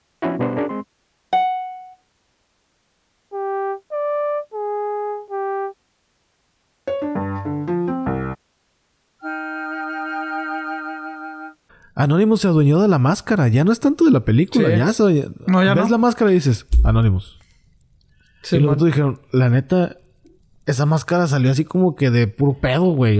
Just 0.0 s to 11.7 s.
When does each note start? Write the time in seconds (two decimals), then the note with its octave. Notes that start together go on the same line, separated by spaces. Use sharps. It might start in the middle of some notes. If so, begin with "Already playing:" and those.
0.22 F3 B3 C#4 D4 E4 F#4
0.39 B2 G3 B3 D4 G4 C5
0.57 C#4 D4 F#4 G#4 A#4
0.69 G#3 C4 C6
1.33 F#5
3.33 G4
3.92 D5
4.54 G#4
5.30 G4
6.87 C#5
7.02 D4
7.15 G2
7.45 D3
7.68 F3
7.88 C4
8.06 C2
9.21 D#4 G5 F6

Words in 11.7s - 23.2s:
Anonymous se adueñó de la máscara, ya no es tanto de la película, ya se no, ya ves la máscara y dices, Anonymous. y luego dijeron, la neta, esa máscara salió así como que de puro pedo, güey.